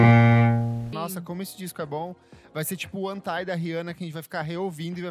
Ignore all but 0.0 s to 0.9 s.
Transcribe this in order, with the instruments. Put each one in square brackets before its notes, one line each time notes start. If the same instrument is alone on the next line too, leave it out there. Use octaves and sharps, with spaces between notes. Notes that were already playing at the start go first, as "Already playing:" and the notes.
Already playing: [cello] A#2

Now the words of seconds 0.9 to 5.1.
nossa, como esse disco é bom. Vai ser tipo o Untie da Rihanna, que a gente vai ficar reouvindo e vai